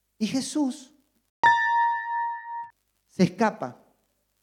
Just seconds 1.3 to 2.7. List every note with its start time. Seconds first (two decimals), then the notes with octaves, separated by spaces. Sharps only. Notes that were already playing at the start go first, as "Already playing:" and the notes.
1.43 A#5 A6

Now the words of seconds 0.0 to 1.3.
Y Jesús